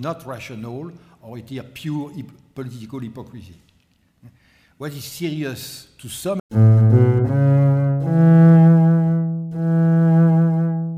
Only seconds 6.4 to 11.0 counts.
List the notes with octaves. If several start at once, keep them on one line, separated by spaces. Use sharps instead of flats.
A2
B2
C#3
E3
E3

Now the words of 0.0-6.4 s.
not rational or it is pure political hypocrisy. What is serious to some